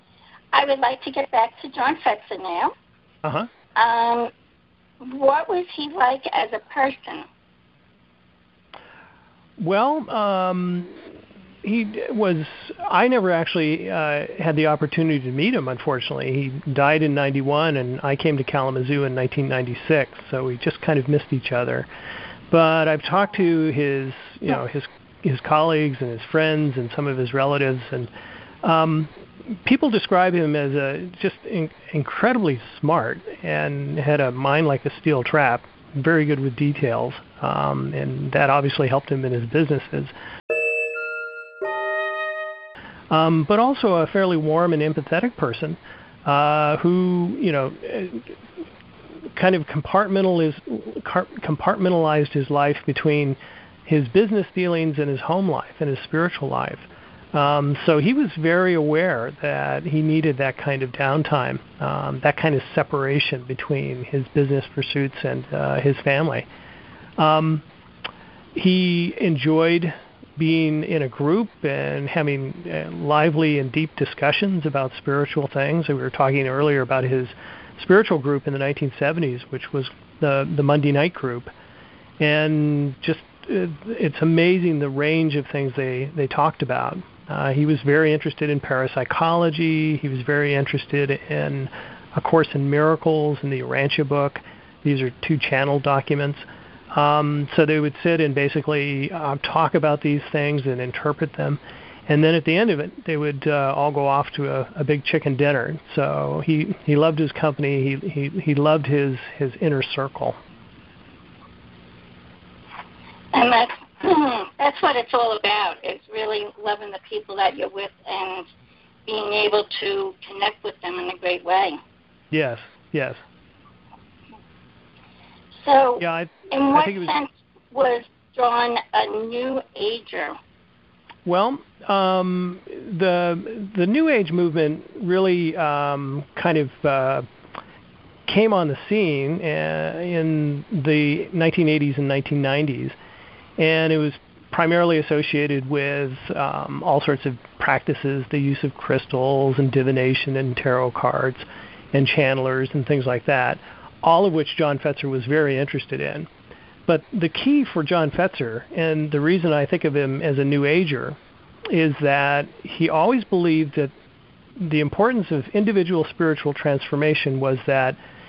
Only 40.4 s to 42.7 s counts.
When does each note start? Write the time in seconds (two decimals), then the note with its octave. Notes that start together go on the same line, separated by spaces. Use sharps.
40.50 A#4 C#5 D#5 E7
40.95 F6
41.62 G4 C#5 D#5 A5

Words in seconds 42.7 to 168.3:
Um, but also a fairly warm and empathetic person uh, who, you know, eh, kind of compartmentalized, compartmentalized his life between his business dealings and his home life and his spiritual life. Um, so he was very aware that he needed that kind of downtime, um, that kind of separation between his business pursuits and uh, his family. Um, he enjoyed being in a group and having uh, lively and deep discussions about spiritual things. We were talking earlier about his spiritual group in the 1970s, which was the the Monday night group, and just it's amazing the range of things they they talked about. Uh, he was very interested in parapsychology. He was very interested in A Course in Miracles and the Urantia book. These are two channel documents. Um, so they would sit and basically uh, talk about these things and interpret them. And then at the end of it, they would uh, all go off to a, a big chicken dinner. So he, he loved his company. He, he, he loved his, his inner circle. And that's that's what it's all about. It's really loving the people that you're with and being able to connect with them in a great way. Yes, yes. So, Yeah, I, in what think it was- sense was John a new ager? Well, um, the the New Age movement really um, kind of uh, came on the scene uh, in the 1980s and 1990s, and it was primarily associated with um, all sorts of practices, the use of crystals and divination and tarot cards and channelers and things like that, all of which John Fetzer was very interested in. But the key for John Fetzer, and the reason I think of him as a New Ager, is that he always believed that the importance of individual spiritual transformation was that